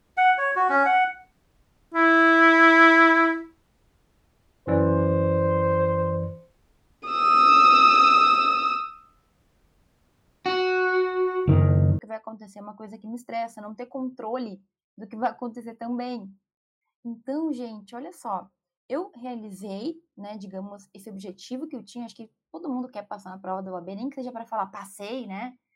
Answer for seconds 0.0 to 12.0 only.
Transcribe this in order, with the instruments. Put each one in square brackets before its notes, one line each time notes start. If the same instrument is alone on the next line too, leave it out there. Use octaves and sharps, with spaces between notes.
[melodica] F#5
C#5
F#4
C#4
F#5
[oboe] E4
[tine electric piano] F#2 E3 D5 [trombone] C5
[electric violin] D#6 E6
[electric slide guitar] F#4
[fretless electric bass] F#1 D#3